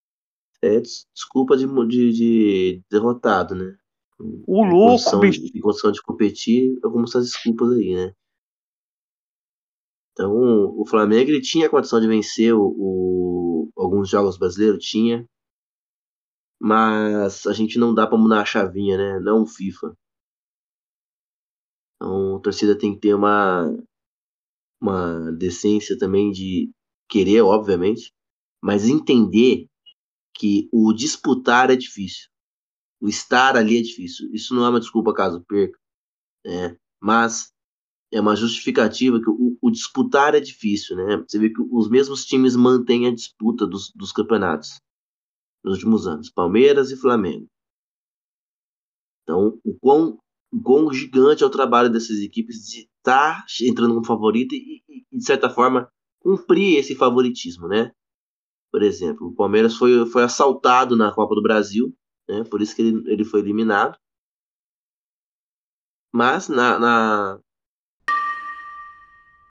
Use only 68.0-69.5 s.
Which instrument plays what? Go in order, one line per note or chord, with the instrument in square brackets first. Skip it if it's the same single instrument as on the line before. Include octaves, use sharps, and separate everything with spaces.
[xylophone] D6 A#6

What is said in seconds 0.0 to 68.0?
É des- desculpa de, de, de derrotado, né? O Em louco, condição, bicho. em condição de competir, algumas essas desculpas aí, né? Então, o Flamengo ele tinha condição de vencer o, o- alguns jogos brasileiros, tinha, mas a gente não dá pra mudar a chavinha, né? Não o FIFA. Então, a torcida tem que ter uma, uma decência também de querer, obviamente, mas entender que o disputar é difícil. O estar ali é difícil. Isso não é uma desculpa caso perca, né? Mas é uma justificativa que o, o disputar é difícil, né? Você vê que os mesmos times mantêm a disputa dos, dos campeonatos nos últimos anos, Palmeiras e Flamengo. Então, o quão, o quão gigante é o trabalho dessas equipes de estar entrando como favorita e, e, de certa forma, cumprir esse favoritismo, né? Por exemplo, o Palmeiras foi, foi assaltado na Copa do Brasil, né? Por isso que ele, ele foi eliminado. Mas na, na